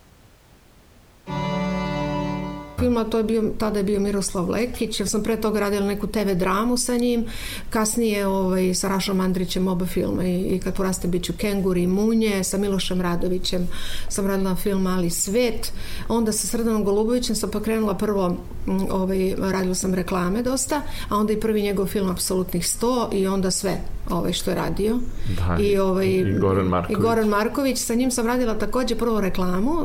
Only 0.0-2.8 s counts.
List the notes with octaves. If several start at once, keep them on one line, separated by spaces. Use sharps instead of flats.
A1 D3 F#3 D4 B5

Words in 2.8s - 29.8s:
filma to je bio tada je bio Miroslav Lekić, ja sam pre toga radila neku TV dramu sa njim, kasnije ovaj sa Rašom Andrićem oba filma i, i kad poraste biću Kenguri i Munje, sa Milošem Radovićem sam radila film Ali svet, onda sa Srdanom Golubovićem sam pokrenula prvo ovaj radila sam reklame dosta, a onda i prvi njegov film Apsolutnih 100 i onda sve ovaj što je radio. Da, I ovaj i Goran Marković. I Goran Marković, sa njim sam radila takođe prvo reklamu